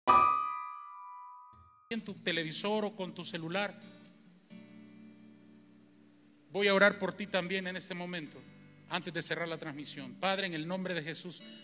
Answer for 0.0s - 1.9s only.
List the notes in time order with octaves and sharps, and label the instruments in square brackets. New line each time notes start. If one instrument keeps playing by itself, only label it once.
[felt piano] B5 D6 D#6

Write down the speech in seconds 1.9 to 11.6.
en tu televisor o con tu celular Voy a orar por ti también en este momento, antes de cerrar la transmisión. Padre, en el nombre de Jesús,